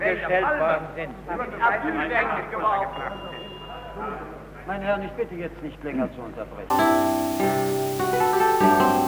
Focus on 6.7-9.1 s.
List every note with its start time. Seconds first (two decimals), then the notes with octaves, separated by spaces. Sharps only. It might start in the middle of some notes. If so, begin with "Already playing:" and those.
Already playing: G2 C4 D4
6.79 E4
7.40 C3 G3
7.99 F#4
8.13 B4
8.20 A4
8.33 G4
8.40 A4
8.60 G2 F#3 A3 G4
8.80 C4